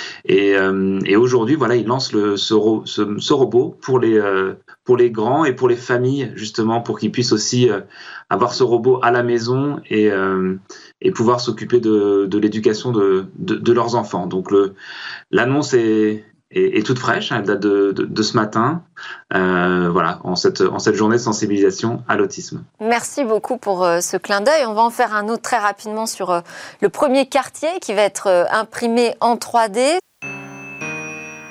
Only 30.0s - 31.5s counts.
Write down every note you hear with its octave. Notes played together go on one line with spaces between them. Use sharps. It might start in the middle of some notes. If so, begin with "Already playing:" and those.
C#2 C#3 G3 E7
G2 D#3 A#3 D#4 D#7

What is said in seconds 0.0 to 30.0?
Et, et aujourd'hui voilà ils lancent le ce, ce, ce robot pour les pour les grands et pour les familles justement pour qu'ils puissent aussi avoir ce robot à la maison et et pouvoir s'occuper de, de l'éducation de de, leurs enfants. Donc l'annonce est, toute fraîche, elle date de, de, ce matin, euh, voilà, en cette, en cette journée de sensibilisation à l'autisme. Merci beaucoup pour euh, ce clin d'œil. On va en faire un autre très rapidement sur euh, le premier quartier qui va être imprimé en 3D.